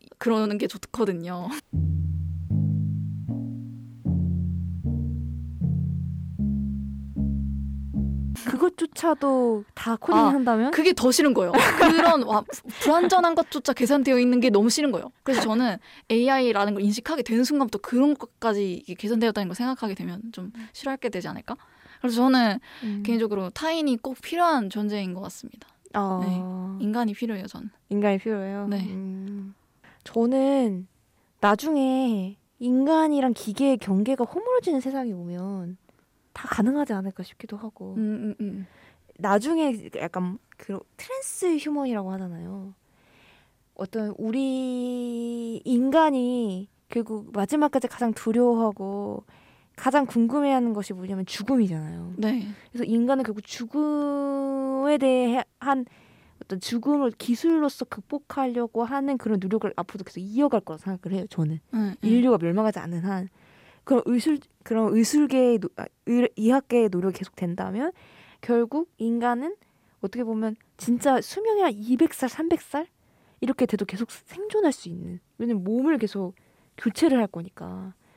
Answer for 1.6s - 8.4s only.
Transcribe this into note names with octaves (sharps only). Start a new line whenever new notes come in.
F2 D#3 C#4
G#2 D#3 C#4
A#2 A#3 C#4
F2 C#3 F3 C#4
D#2 C#3 A#3
F2 C#3 F3
C#2 C#3 G#3
C#2 C#3 G#3 C#4
C#2 C#3 G#3 C#4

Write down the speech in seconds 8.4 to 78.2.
그것조차도 다 아, 코딩한다면 그게 더 싫은 거예요. 그런 와, 불완전한 것조차 계산되어 있는 게 너무 싫은 거예요. 그래서 저는 AI라는 걸 인식하게 되는 순간부터 그런 것까지 이게 계산되었다는 걸 생각하게 되면 좀 싫어하게 되지 않을까? 그래서 저는 음. 개인적으로 타인이 꼭 필요한 존재인 것 같습니다. 어. 인간이 필요해요, 저는. 인간이 필요해요. 네. 음. 저는 나중에 인간이랑 기계의 경계가 허물어지는 세상이 오면 다 가능하지 않을까 싶기도 하고 음, 음, 음. 나중에 약간 그 transhuman이라고 하잖아요. 어떤 우리 인간이 결국 마지막까지 가장 두려워하고 가장 궁금해하는 것이 뭐냐면 죽음이잖아요. 네. 그래서 인간은 결국 죽음에 대해 한 어떤 죽음을 기술로서 극복하려고 하는 그런 노력을 앞으로도 계속 이어갈 거라 생각을 해요. 저는 음, 음. 인류가 멸망하지 않는 한 그런 의술 그런 의술계의 노, 아, 의, 의학계의 노력이 계속 된다면 결국 인간은 어떻게 보면 진짜 수명이 한 200살, 300살 이렇게 돼도 계속 생존할 수 있는 왜냐면 몸을 계속 교체를 할 거니까